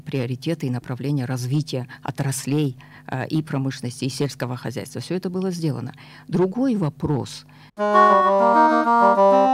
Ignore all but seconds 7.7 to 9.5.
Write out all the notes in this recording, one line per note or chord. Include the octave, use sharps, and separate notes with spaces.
G#3
F#4
G3
G3
A#3
D#4
A#3
A#3
G3
G3
C4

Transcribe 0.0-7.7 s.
приоритеты и направления развития отраслей э, и промышленности, и сельского хозяйства. Все это было сделано. Другой вопрос–